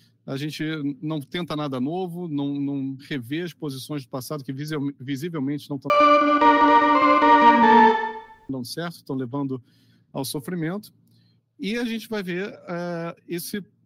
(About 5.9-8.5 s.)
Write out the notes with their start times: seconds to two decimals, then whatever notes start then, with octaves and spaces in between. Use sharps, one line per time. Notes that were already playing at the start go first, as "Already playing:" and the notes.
Already playing: D5
6.00 D4
6.21 D4
6.41 D4 A#4
6.61 D4
6.68 A#4
6.81 D4
6.95 C5
7.02 D4
7.22 D4 A#4
7.42 A#3
7.62 A#3 A4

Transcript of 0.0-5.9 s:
A gente não tenta nada novo, não, não revê as posições do passado que visivelmente não estão